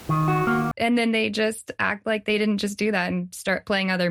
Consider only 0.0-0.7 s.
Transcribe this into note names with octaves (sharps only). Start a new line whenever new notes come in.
D#3
F#4
A#3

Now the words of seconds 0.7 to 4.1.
And then they just act like they didn't just do that and start playing other